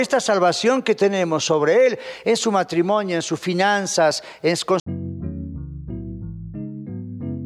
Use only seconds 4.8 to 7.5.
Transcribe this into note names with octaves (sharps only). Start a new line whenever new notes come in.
F#2 C#3 F#3 B3 E4
E2 D#3 F#3 A3 C#4
C#2 C#3 E3
B1 A2 F#3 B3 E4
G#1 G#2 E3
C#3 G#3 D#4
G#2 F#3 B3
F#2 C#3 G#3 B3 E4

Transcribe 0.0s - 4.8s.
esta salvación que tenemos, sobre Él, en su matrimonio, en sus finanzas, con